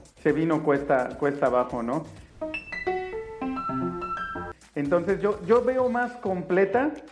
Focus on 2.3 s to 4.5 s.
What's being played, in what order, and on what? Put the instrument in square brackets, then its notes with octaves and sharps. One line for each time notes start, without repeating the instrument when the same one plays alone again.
[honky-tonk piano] D#4
E7
B6
F#4
A4
C4
E6
C3
F3
E6
G6
F2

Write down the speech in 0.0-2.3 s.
se vino cuesta, cuesta abajo, ¿no?